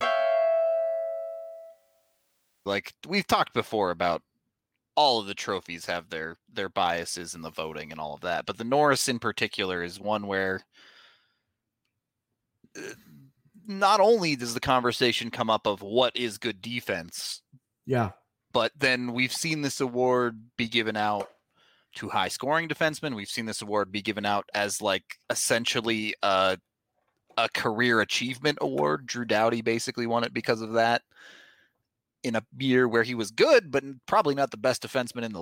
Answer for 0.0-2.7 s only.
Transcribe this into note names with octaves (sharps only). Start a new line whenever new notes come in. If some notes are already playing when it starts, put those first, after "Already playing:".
C#5 E5 F5 G5